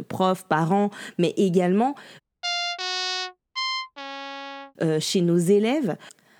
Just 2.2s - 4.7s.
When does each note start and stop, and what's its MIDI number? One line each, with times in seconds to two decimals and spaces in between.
2.44 2.73 77
2.79 3.27 66
3.56 3.83 84
3.97 4.67 61